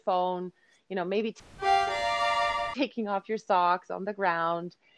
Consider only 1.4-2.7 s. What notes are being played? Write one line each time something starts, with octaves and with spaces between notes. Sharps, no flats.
G4 F5 G5
D5 F5 A#5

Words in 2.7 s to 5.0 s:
taking off your socks on the ground